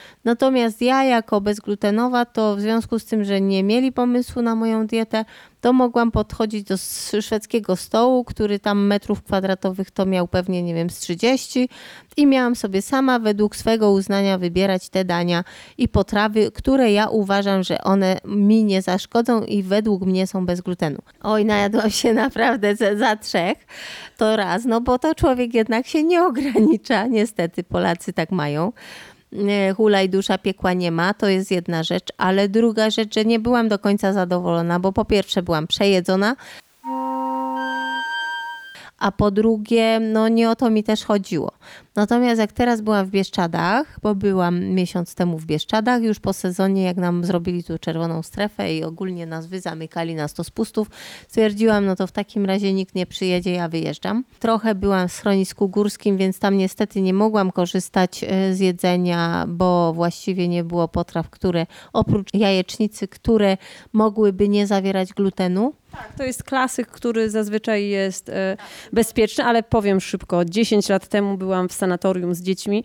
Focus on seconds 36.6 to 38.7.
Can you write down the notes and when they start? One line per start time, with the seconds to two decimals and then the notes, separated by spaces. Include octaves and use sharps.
36.84 C4 A#5
37.57 G6